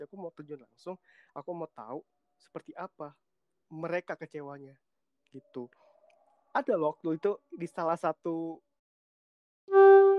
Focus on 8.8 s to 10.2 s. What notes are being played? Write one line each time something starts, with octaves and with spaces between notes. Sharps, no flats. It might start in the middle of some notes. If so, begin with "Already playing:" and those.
G4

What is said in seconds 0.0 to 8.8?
Aku mau tujuan langsung. Aku mau tahu seperti apa mereka kecewanya gitu. Ada loh waktu itu di salah satu